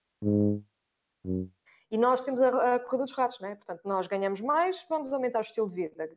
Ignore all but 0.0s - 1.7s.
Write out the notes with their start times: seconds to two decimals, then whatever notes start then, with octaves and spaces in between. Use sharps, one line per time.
0.22 G#2
1.25 F#2